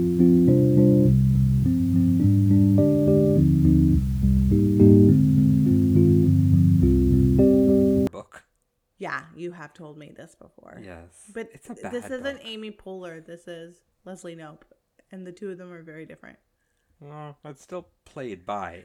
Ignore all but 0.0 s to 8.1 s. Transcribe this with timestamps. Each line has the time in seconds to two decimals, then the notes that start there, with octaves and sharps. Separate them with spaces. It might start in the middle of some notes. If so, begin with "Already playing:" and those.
Already playing: F3 C4 F4
0.19 F3 C4 F4
0.47 C3 G3 D4 F4 C5
0.76 C3 G3 D4 F4 C5
1.05 C2 C3 G3
1.34 C2 C3 G3
1.63 G2 F3 C4
1.91 G2 F3 C4
2.20 G#2 G3 D4
2.49 G#2 G3 D4
2.78 D3 G#3 D4 G4 D5
3.06 D3 G#3 D4 G4 D5
3.36 D#2 D3 F3 C4 D#4
3.64 D#2 D3 F3 C4 D#4
3.93 C2 C3 G3
4.22 C2 C3 G3
4.51 G#2 G3 A#3 D#4 G4
4.80 G#2 G3 A#3 D#4 G4
5.08 D3 G#3 C4
5.37 D3 G#3 C4
5.66 G2 D#3 G#3 C4 F4
5.95 G2 D#3 G#3 C4 F4
6.23 G2 D3 F3 C4
6.52 G2 D3 F3 C4
6.81 C2 C3 G3 C4 F4
7.09 C2 C3 G3 C4 F4
7.39 G3 C4 G4 D5
7.67 G3 C4 G4 D5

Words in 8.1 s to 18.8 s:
book? Yeah, you have told me this before. Yes, But it's a bad this isn't book. Amy Poehler. This is Leslie Knope. And the two of them are very different. Well, it's still played by